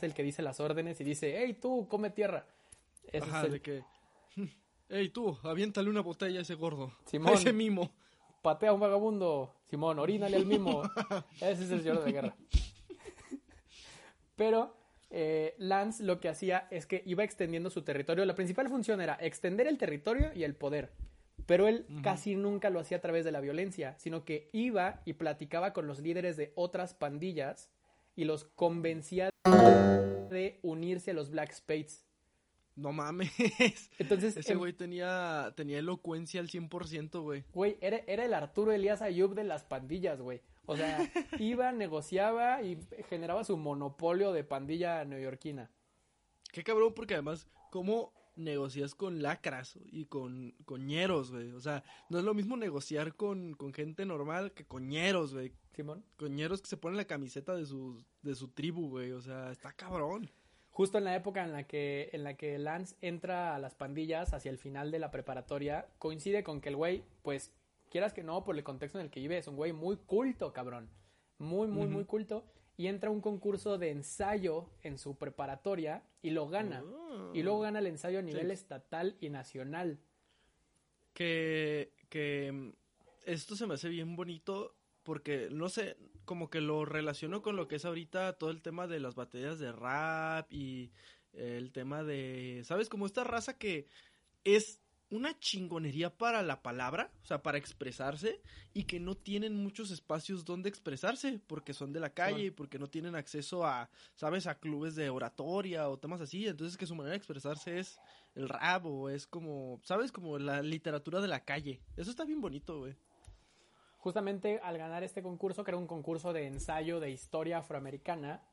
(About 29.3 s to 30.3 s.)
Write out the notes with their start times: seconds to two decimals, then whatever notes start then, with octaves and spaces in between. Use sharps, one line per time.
29.46 F#3
29.52 G#2
29.59 A#2
29.66 G2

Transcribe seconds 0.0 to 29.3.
es el que dice las órdenes y dice, hey tú, come tierra. Ese Ajá, es el de que... Ey, tú, aviéntale una botella a ese gordo. Simón. A ese mimo. patea a un vagabundo, Simón, orínale al mismo. Ese es el señor de la guerra. Pero eh, Lance lo que hacía es que iba extendiendo su territorio. La principal función era extender el territorio y el poder. Pero él casi nunca lo hacía a través de la violencia, sino que iba y platicaba con los líderes de otras pandillas y los convencía